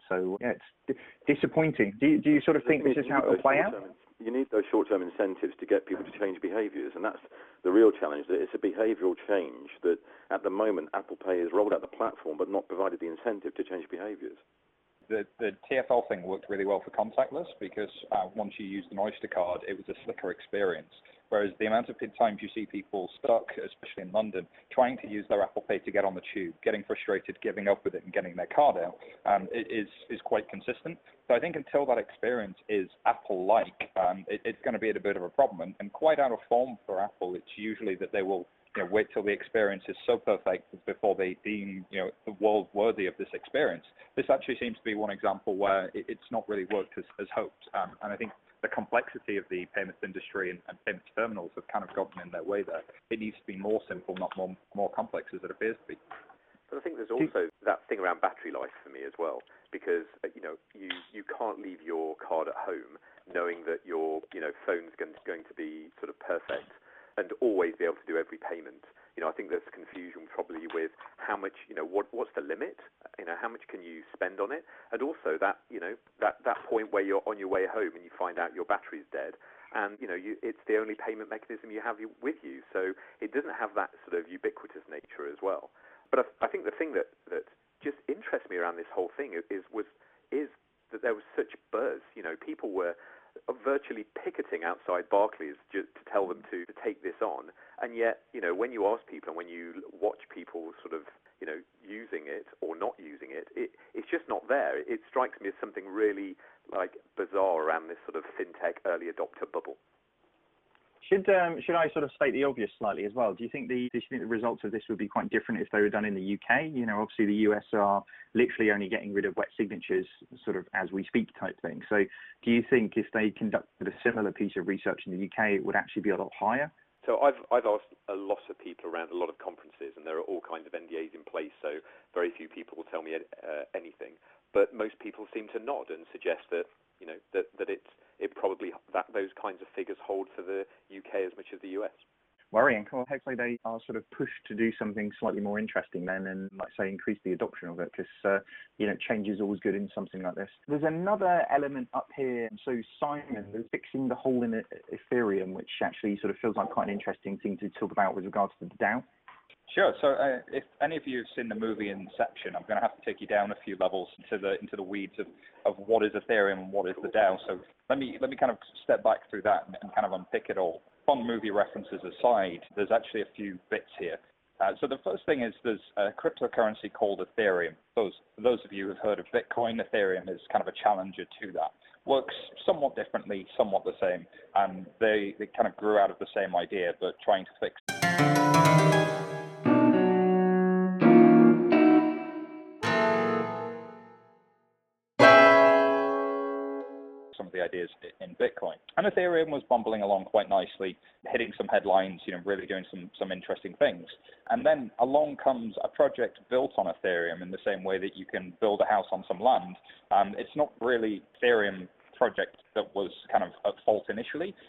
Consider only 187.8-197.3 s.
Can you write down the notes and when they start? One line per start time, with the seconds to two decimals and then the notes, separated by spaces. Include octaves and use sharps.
187.89 G5
188.02 F3
188.18 D3
188.35 B4
188.54 E3
188.65 D#3
188.78 G4
188.92 G#5
189.66 B2 D4 D#4
189.93 F#3
191.01 E3 A#3 C#4 D#4 F4
191.72 D#4 E4 F#4
192.83 A#2 E3 F#3 A#3 G#4 A4
195.19 C#4 G#4 B4 C5 E5 G5